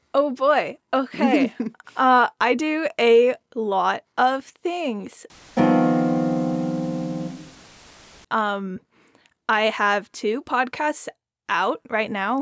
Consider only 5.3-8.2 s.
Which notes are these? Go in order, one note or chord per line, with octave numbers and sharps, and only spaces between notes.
D#3 F3 G3 B3 C4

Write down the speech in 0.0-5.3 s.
Oh boy. Okay. uh, I do a lot of things.